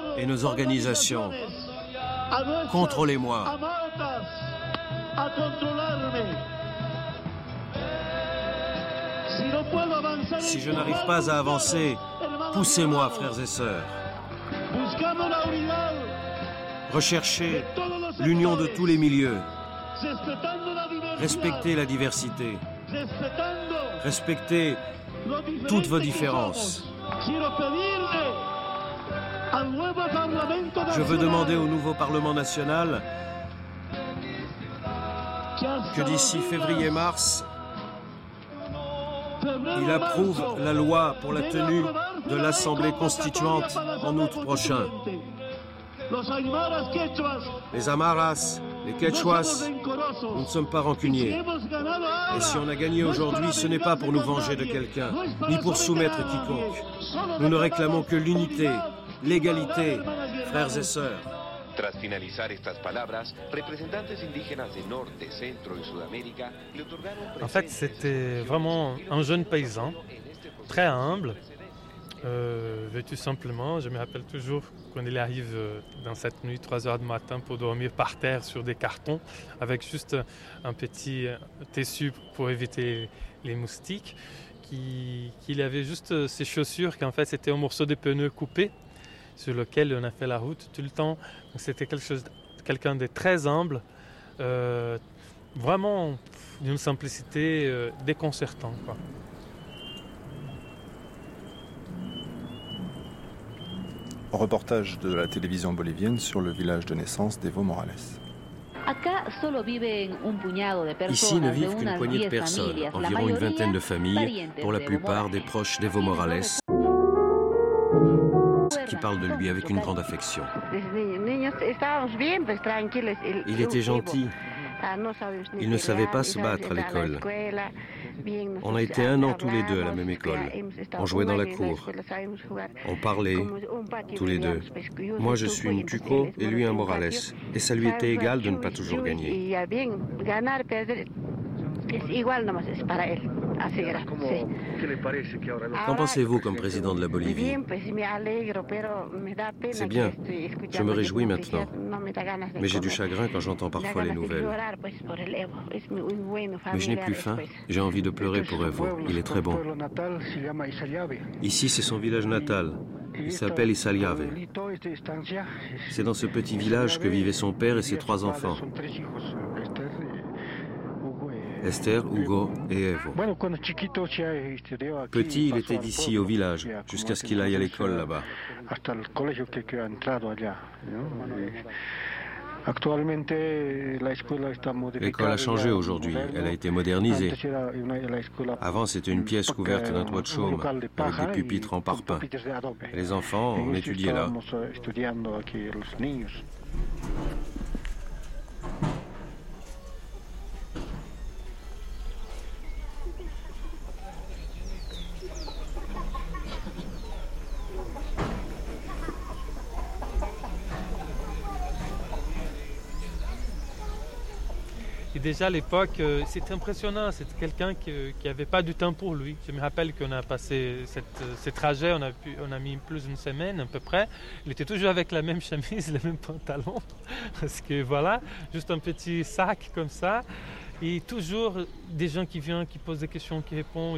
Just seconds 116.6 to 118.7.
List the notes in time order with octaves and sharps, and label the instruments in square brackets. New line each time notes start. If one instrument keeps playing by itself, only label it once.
[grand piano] D2 D3 F#3 B3 [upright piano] F4
[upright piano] F#4
G4
G#4
A4
A#4
A4
[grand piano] D#2 C#3 E3 A3 [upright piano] G#4
[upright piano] A#4
F#4
F4